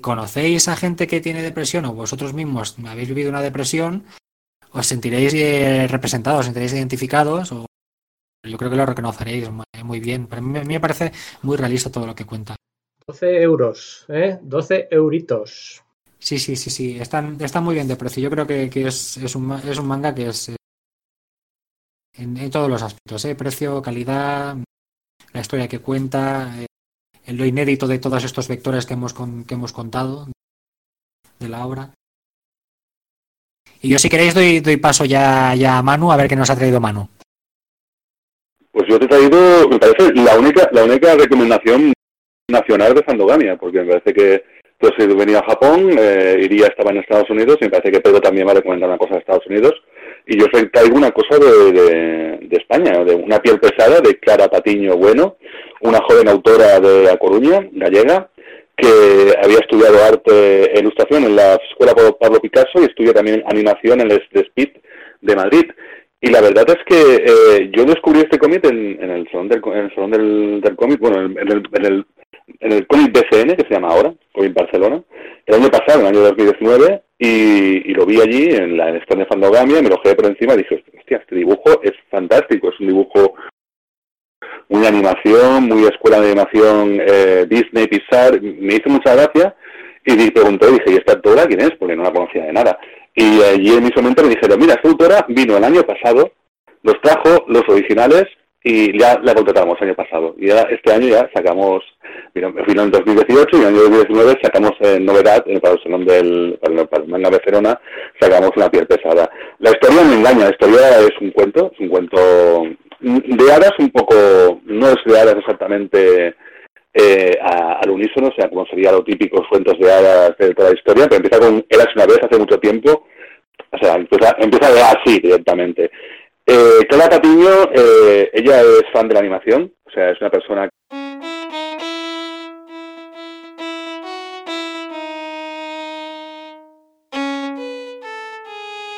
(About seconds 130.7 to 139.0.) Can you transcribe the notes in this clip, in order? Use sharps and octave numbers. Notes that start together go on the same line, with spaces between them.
C#4
E4
D#4
E4
E4
E4
E4
F#4
E4
D#4
C#4
B4
A4
G#4